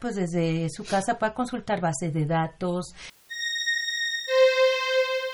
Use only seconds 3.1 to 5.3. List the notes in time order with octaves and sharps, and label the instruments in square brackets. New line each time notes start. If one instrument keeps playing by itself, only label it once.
[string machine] A#6
C5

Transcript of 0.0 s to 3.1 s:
Pues desde su casa puede consultar bases de datos,